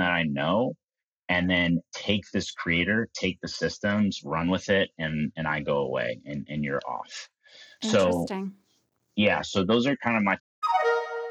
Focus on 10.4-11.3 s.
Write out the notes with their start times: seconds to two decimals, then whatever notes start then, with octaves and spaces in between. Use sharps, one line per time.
10.62 D#6
10.68 A#5
10.73 F#5
10.78 D#5
10.83 A#4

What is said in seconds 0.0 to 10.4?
that I know and then take this creator, take the systems, run with it, and and I go away and, and you're off. So yeah, so those are kind of my